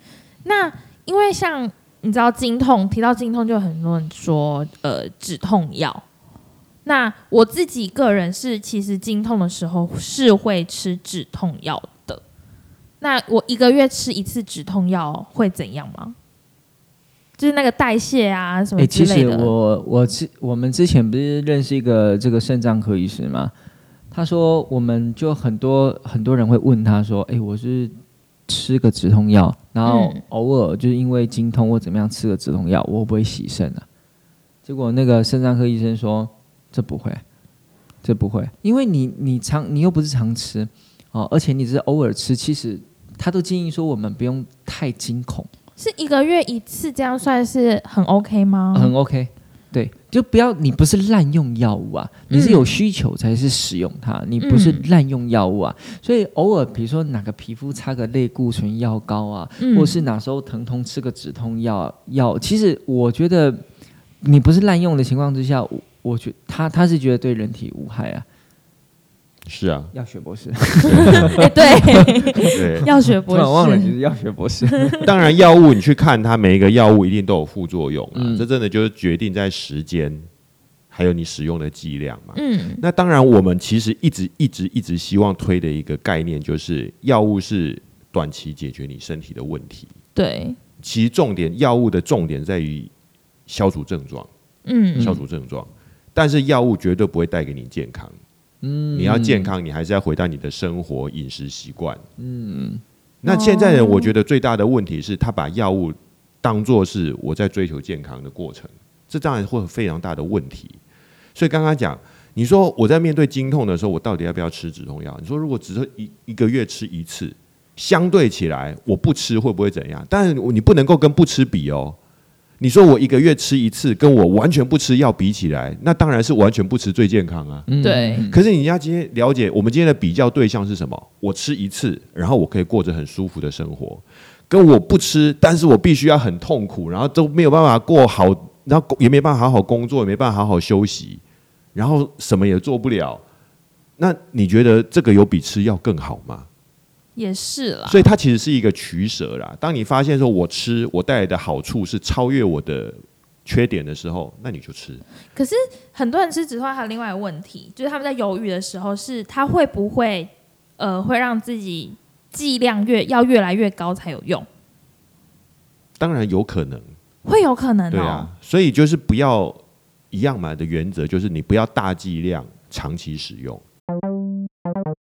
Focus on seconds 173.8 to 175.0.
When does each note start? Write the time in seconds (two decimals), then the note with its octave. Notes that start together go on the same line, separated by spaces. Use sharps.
173.89 F3
174.03 G3
174.65 F3
174.75 G3
174.86 D#3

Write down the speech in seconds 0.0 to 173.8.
那因为像你知道经痛，提到经痛就很多人说呃止痛药。那我自己个人是，其实经痛的时候是会吃止痛药的。那我一个月吃一次止痛药会怎样吗？就是那个代谢啊什么之类的。其实我我之我们之前不是认识一个这个肾脏科医师吗？他说我们就很多很多人会问他说：“哎，我是吃个止痛药，然后偶尔就是因为经痛或怎么样吃个止痛药，我会不会洗肾啊？”结果那个肾脏科医生说。这不会，这不会，因为你你常你又不是常吃，哦，而且你只是偶尔吃，其实他都建议说我们不用太惊恐，是一个月一次，这样算是很 OK 吗？很 OK。对，就不要你不是滥用药物啊，你是有需求才是使用它，你不是滥用药物啊。所以偶尔比如说哪个皮肤擦个类固醇药膏啊，或是哪时候疼痛吃个止痛药药，其实我觉得你不是滥用的情况之下，我我觉他他是觉得对人体无害啊。是啊，药学博士，对，药学博士，忘了你是药学博士。当然，药物你去看它，每一个药物一定都有副作用啊。这真的就是决定在时间，还有你使用的剂量嘛。嗯，那当然，我们其实一直一直一直希望推的一个概念就是，药物是短期解决你身体的问题。对，其实重点，药物的重点在于消除症状。嗯，消除症状，但是药物绝对不会带给你健康。嗯，你要健康，你还是要回到你的生活饮食习惯。嗯，那现在人我觉得最大的问题是他把药物当做是我在追求健康的过程，这当然会有非常大的问题。所以刚刚讲，你说我在面对经痛的时候，我到底要不要吃止痛药？你说如果只是一一个月吃一次，相对起来我不吃会不会怎样？但是你不能够跟不吃比哦。你说我一个月吃一次，跟我完全不吃药比起来，那当然是完全不吃最健康啊。对。可是你要今天了解，我们今天的比较对象是什么？我吃一次，然后我可以过着很舒服的生活，跟我不吃，但是我必须要很痛苦，然后都没有办法过好，然后也没办法好好工作，也没办法好好休息，然后什么也做不了。那你觉得这个有比吃药更好吗？也是啦，所以它其实是一个取舍啦。当你发现说我吃我带来的好处是超越我的缺点的时候，那你就吃。可是很多人吃止痛药还有另外一个问题，就是他们在犹豫的时候，是他会不会呃会让自己剂量越要越来越高才有用？当然有可能，会有可能。对啊，所以就是不要一样嘛的原则，就是你不要大剂量长期使用。